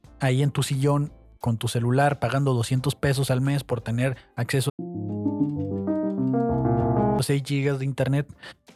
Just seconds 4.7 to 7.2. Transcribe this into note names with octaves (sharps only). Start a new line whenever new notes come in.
F3
G#2
G#3
D4
D3
G2
G3
D#4
G3
C3
A#3
C2
A#2
C2
G#3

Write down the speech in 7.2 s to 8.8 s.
a 6 gigas de internet,